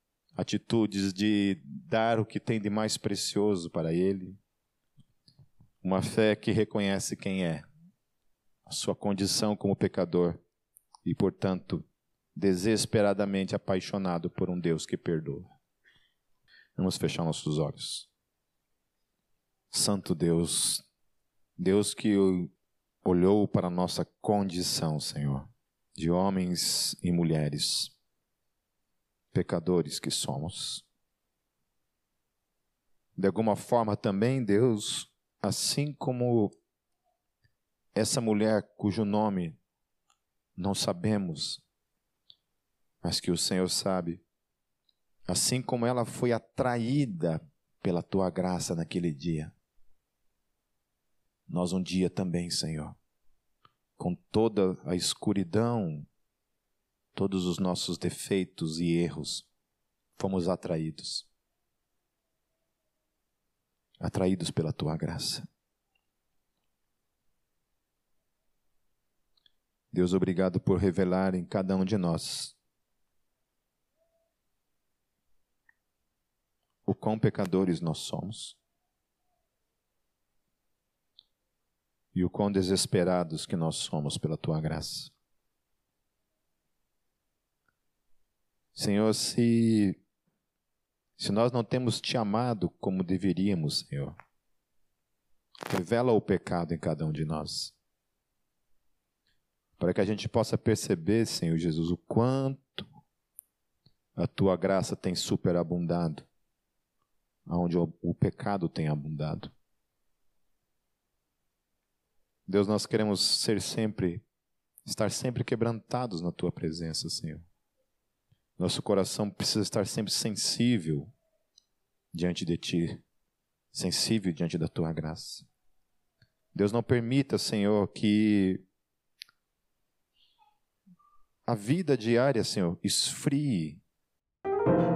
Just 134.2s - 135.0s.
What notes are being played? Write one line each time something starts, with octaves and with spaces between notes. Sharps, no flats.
G4
G#4
A#4
F1 F2 E3 A#3 C5